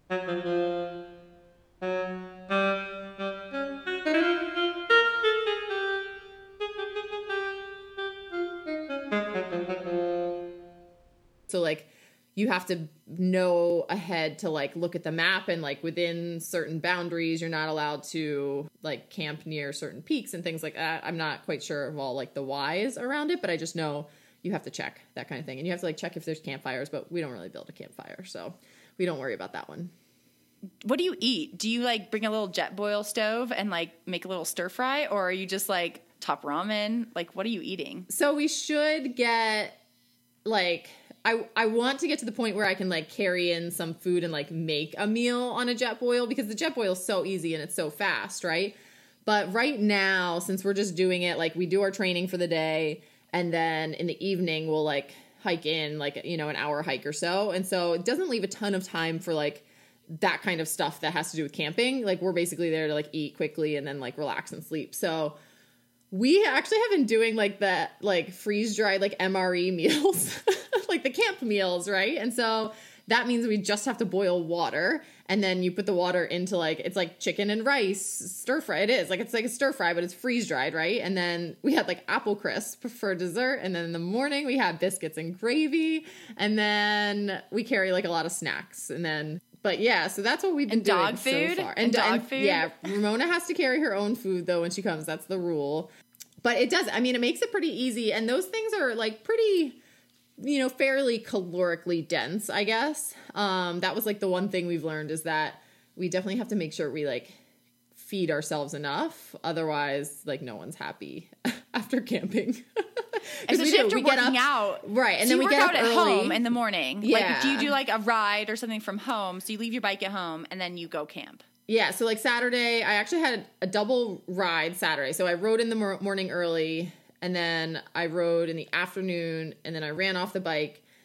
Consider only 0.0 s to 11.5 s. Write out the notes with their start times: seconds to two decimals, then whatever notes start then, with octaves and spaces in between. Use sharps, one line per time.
0.11 F#3
0.28 F3
0.45 F3
1.82 F#3
2.50 G3
3.19 G3
3.53 C#4
3.87 F#4
4.06 D#4
4.14 E4
4.21 F4
4.56 F4
4.90 A#4
5.24 A4
5.46 G#4
5.70 G4
6.61 G#4
6.78 G4
6.95 G#4
7.12 G#4
7.29 G4
7.98 G4
8.32 F4
8.66 D#4
8.89 C#4
9.12 G#3
9.34 F#3
9.52 F3
9.69 F#3
9.86 F3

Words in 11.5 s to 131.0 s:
So like you have to know ahead to like look at the map and like within certain boundaries you're not allowed to like camp near certain peaks and things like that. I'm not quite sure of all like the whys around it but i just know you have to check that kind of thing. And you have to like check if there's campfires but we don't really build a campfire so we don't worry about that one. What do you eat? Do you like bring a little Jetboil stove and like make a little stir fry or are you just like top ramen? Like what are you eating? So we should get like I I want to get to the point where I can like carry in some food and like make a meal on a Jetboil because the Jetboil is so easy and it's so fast, right? But right now, since we're just doing it, like we do our training for the day, and then in the evening we'll like hike in like you know an hour hike or so, and so it doesn't leave a ton of time for like that kind of stuff that has to do with camping. Like we're basically there to like eat quickly and then like relax and sleep. So we actually have been doing like the like freeze dried like MRE meals. like the camp meals, right? And so that means we just have to boil water and then you put the water into like it's like chicken and rice stir fry. It is like it's like a stir fry, but it's freeze dried, right? And then we had like apple crisp for dessert, and then in the morning we had biscuits and gravy, and then we carry like a lot of snacks, and then. But yeah, so that's what we've been and doing dog food? so far. And, and dog and, food. Yeah, Ramona has to carry her own food though when she comes. That's the rule. But it does. I mean, it makes it pretty easy, and those things are like pretty you know, fairly calorically dense, I guess. Um, that was like the one thing we've learned is that we definitely have to make sure we like feed ourselves enough. Otherwise, like no one's happy after camping. Especially after we working out, right? And so then we work get out at early. home in the morning. Yeah. Like, do you do like a ride or something from home? So you leave your bike at home and then you go camp. Yeah. So like Saturday, I actually had a double ride Saturday. So I rode in the morning early and then I rode in the afternoon, and then I ran off the bike,